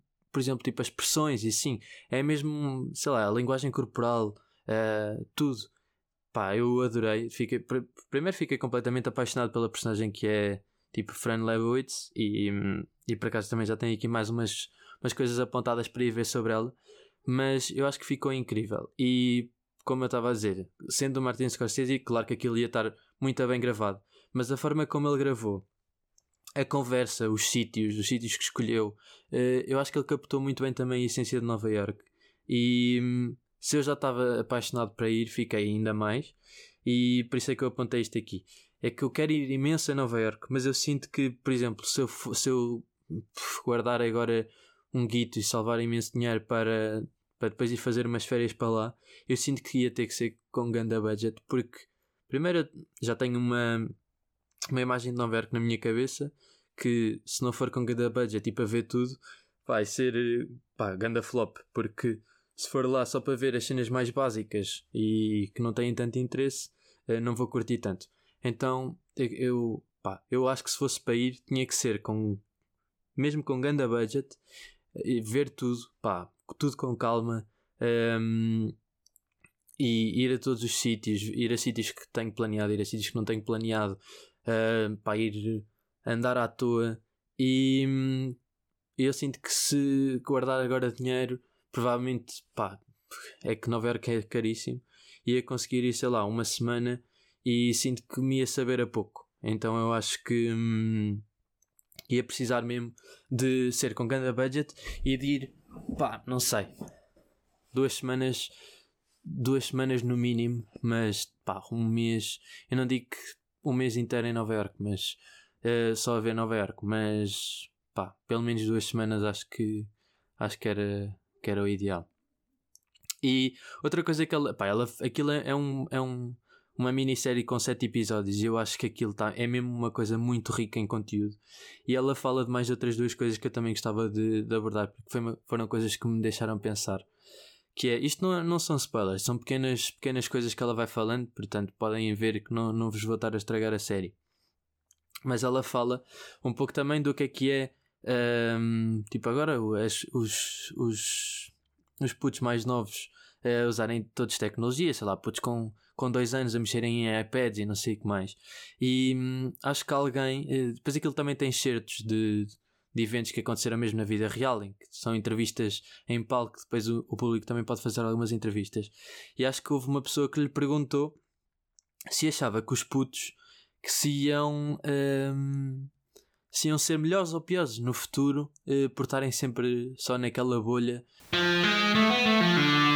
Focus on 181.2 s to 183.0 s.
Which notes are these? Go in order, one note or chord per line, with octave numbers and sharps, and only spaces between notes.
F3
G#3
A3
B3
A3
F3
D3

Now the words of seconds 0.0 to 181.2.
por exemplo, tipo as expressões e sim, é mesmo, sei lá, a linguagem corporal, uh, tudo. Pá, eu adorei. Fiquei, pr primeiro fiquei completamente apaixonado pela personagem que é tipo Fran Lebowitz e, e por acaso também já tenho aqui mais umas, umas coisas apontadas para ir ver sobre ela. Mas eu acho que ficou incrível. E como eu estava a dizer, sendo o Martin Scorsese, claro que aquilo ia estar muito bem gravado. Mas a forma como ele gravou a conversa, os sítios, os sítios que escolheu, uh, eu acho que ele captou muito bem também a essência de Nova York. E se eu já estava apaixonado para ir, fiquei ainda mais. E por isso é que eu apontei isto aqui. É que eu quero ir imenso a Nova York, mas eu sinto que, por exemplo, se eu, se eu guardar agora um guito e salvar imenso dinheiro para, para depois ir fazer umas férias para lá, eu sinto que ia ter que ser com ganda budget, porque primeiro já tenho uma uma imagem de Nova York na minha cabeça que se não for com ganda budget e para ver tudo vai ser pá, ganda flop porque se for lá só para ver as cenas mais básicas e que não têm tanto interesse eh, não vou curtir tanto então eu, pá, eu acho que se fosse para ir tinha que ser com mesmo com ganda budget ver tudo pá, tudo com calma um, ehm, e ir a todos os sítios, ir a sítios que tenho planeado, ir a sítios que não tenho planeado, uh, para ir andar à toa. E hum, eu sinto que se guardar agora dinheiro, provavelmente pá, é que Nova York é caríssimo. Ia conseguir ir, sei lá, uma semana e sinto que me ia saber a pouco. Então eu acho que hum, ia precisar mesmo de ser com grande budget e de ir, pá, não sei, duas semanas, duas semanas no mínimo, mas pá, um mês. Eu não digo que um mês inteiro em Nova York, mas uh, só a ver Nova York, mas pá, pelo menos duas semanas acho que acho que era, que era o ideal. E outra coisa que ela, pá, ela aquilo é, é um, é um, uma minissérie com sete episódios e eu acho que aquilo tá, é mesmo uma coisa muito rica em conteúdo. E ela fala de mais outras duas coisas que eu também gostava de, de abordar, porque foi, foram coisas que me deixaram pensar que é, isto não, é, não são spoilers, são pequenas, pequenas coisas que ela vai falando, portanto podem ver que não, não vos vou estar a estragar a série. mas ela fala um pouco também do que é que é um, tipo agora os, os, os, os putos mais novos uh, usarem todos tecnologia, sei lá, putos com, com dois anos a mexerem em iPads e não sei o que mais. E hum, acho que alguém, uh, depois aquilo também tem certos de, de eventos que aconteceram mesmo na vida real, em que são entrevistas em palco, depois o, o público também pode fazer algumas entrevistas. E acho que houve uma pessoa que lhe perguntou se achava que os putos que se iam, um, se iam ser melhores ou piores no futuro uh, por estarem sempre só naquela bolha